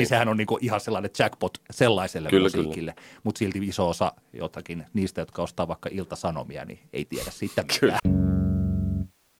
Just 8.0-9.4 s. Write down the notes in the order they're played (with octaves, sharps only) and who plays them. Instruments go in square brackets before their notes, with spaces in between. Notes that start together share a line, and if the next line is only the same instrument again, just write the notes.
[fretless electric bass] C#2 F#2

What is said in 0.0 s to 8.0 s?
niin sehän on niinku ihan sellainen jackpot sellaiselle Kyllä, musiikille. Mutta silti iso osa jotakin niistä, jotka ostaa vaikka iltasanomia, niin ei tiedä siitä Kyllä.